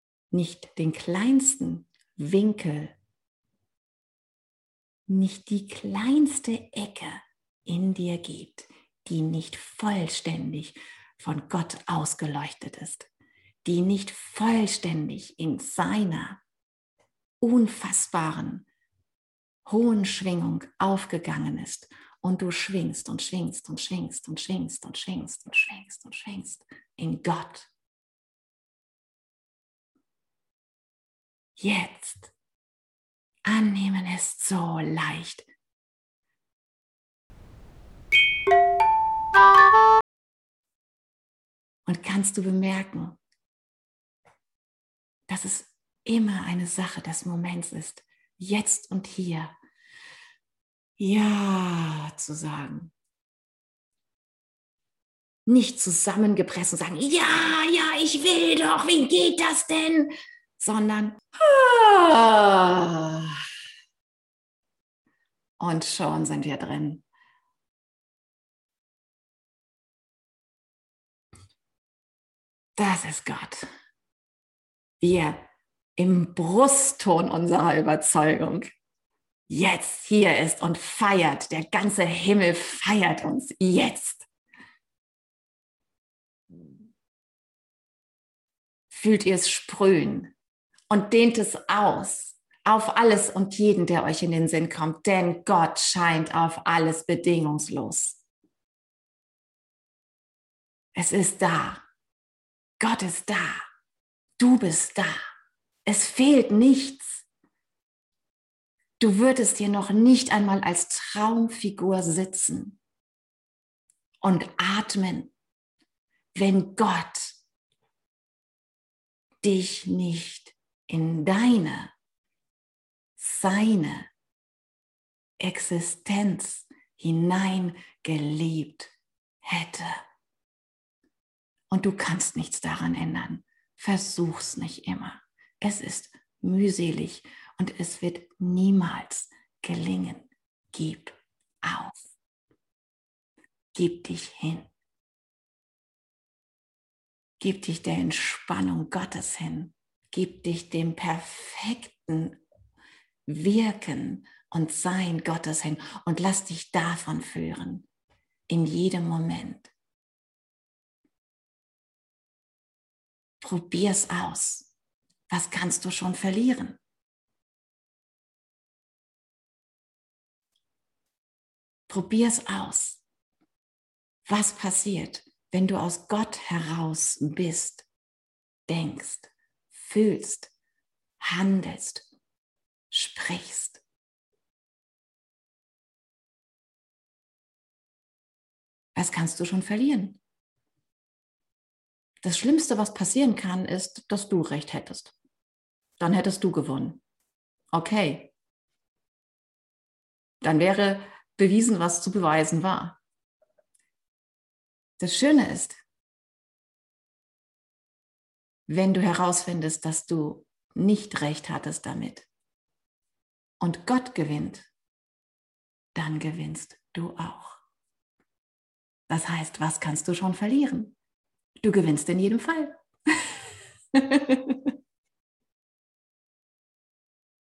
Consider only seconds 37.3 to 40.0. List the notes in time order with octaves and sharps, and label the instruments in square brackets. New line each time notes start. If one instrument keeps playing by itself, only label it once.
[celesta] C#7 D#7 G7
G4 F5
A5
[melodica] G4 [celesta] B5 D6 G6
[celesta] C#6 A6
[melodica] A4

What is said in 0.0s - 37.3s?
nicht den kleinsten Winkel, nicht die kleinste Ecke in dir gibt, die nicht vollständig von Gott ausgeleuchtet ist, die nicht vollständig in seiner unfassbaren hohen Schwingung aufgegangen ist und du schwingst und schwingst und schwingst und schwingst und schwingst und schwingst und schwingst in Gott. Jetzt annehmen ist so leicht.